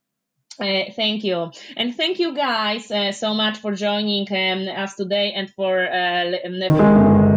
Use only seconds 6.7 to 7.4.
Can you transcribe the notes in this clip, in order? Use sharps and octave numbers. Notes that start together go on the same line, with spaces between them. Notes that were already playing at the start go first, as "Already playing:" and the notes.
Already playing: D#3
G#3
G1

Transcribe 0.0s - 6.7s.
Uh, thank you. And thank you guys uh, so much for joining um, us today and for, uh,